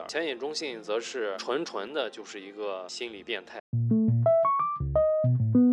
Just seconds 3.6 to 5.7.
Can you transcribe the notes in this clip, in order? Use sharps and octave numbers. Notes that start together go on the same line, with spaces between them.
A#2
A3
A#2
E5
C#6
D6
C#2
D#5
B2
A2
B3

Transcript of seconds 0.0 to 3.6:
儿，浅野忠信则是纯纯的，就是一个心理变态。